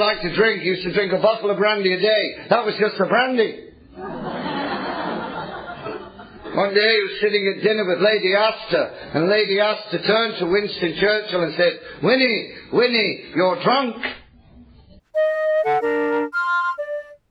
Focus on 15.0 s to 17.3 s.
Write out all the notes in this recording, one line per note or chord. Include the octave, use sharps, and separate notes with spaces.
D#5
A4 F#5
D4 A#4
C6 F6
D5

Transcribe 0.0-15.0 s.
like to drink, he used to drink a bottle of brandy a day. That was just the brandy. One day he was sitting at dinner with Lady Astor, and Lady Astor turned to Winston Churchill and said, Winnie, Winnie, you're drunk.